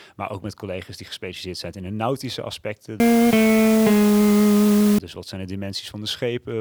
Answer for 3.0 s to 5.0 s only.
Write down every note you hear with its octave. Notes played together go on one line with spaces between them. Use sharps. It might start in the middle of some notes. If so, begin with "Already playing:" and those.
Already playing: A#3
A3
G#3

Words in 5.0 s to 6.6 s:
Dus wat zijn de dimensies van de schepen?